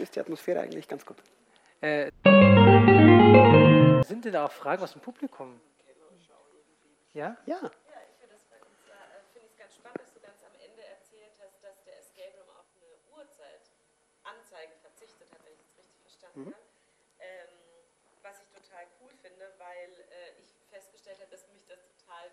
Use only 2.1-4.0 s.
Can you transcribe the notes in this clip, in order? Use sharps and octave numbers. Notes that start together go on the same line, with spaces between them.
G3 C#5
G#2 C5
A#3 A#4
G4
A#3
G#2 G4
D#4
A#3 F4
G#2 G#4
A#3 C5
A#4
D#3 C5
D#3
C3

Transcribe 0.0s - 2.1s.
ist die Atmosphäre eigentlich ganz gut. Äh,